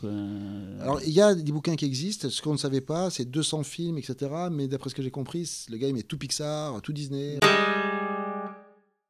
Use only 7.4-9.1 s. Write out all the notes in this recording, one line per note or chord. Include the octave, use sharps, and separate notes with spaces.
G3 G#3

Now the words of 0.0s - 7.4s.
Quoi. Alors, il y a des bouquins qui existent. Ce qu'on ne savait pas, c'est 200 films, etc. Mais d'après ce que j'ai compris, le gars, il met tout Pixar, tout Disney.